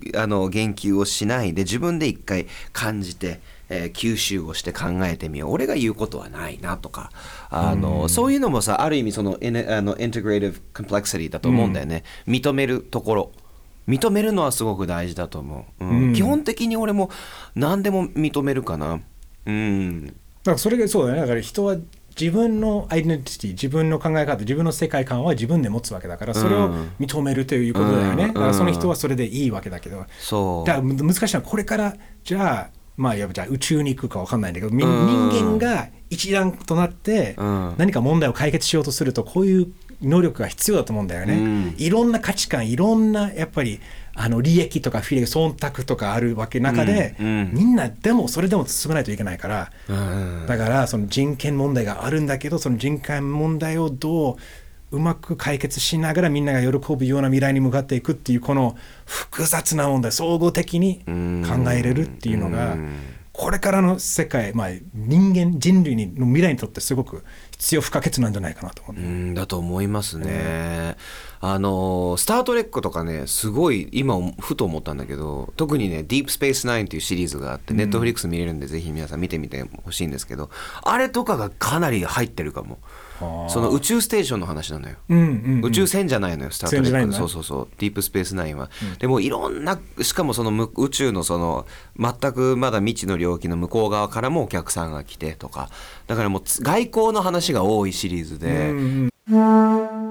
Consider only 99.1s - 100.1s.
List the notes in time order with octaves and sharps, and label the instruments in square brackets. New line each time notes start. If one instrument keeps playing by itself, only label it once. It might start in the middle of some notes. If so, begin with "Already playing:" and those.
[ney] A3